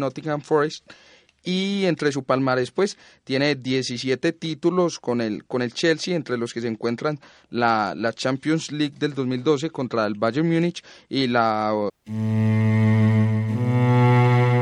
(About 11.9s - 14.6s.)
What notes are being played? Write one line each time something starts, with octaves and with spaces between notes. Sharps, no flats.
A2
B2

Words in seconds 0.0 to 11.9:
Nottingham Forest y entre su palmarés pues tiene 17 títulos con el, con el Chelsea, entre los que se encuentran la, la Champions League del 2012 contra el Bayern Múnich y la